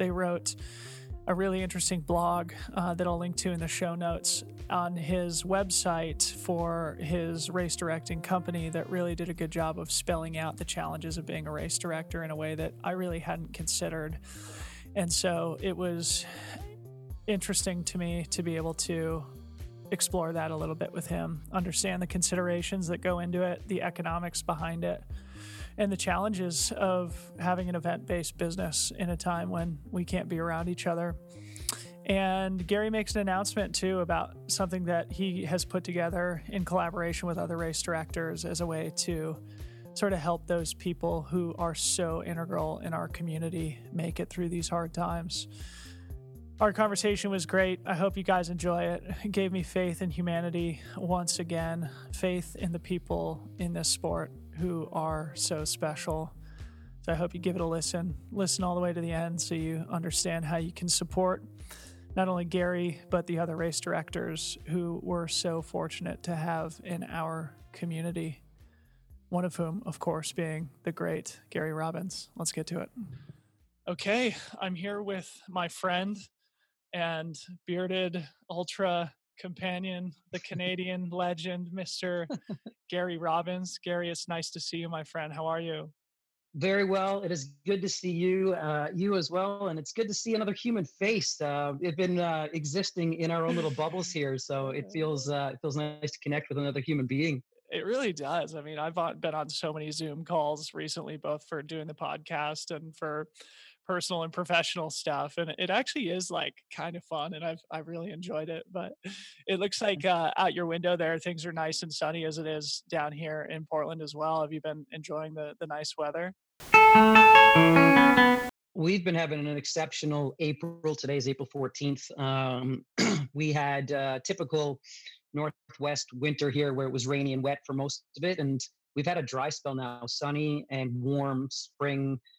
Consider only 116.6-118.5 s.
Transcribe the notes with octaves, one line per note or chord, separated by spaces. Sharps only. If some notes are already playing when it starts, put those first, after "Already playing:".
A4
A3
A4
C#5
E3
C#4
B3
B3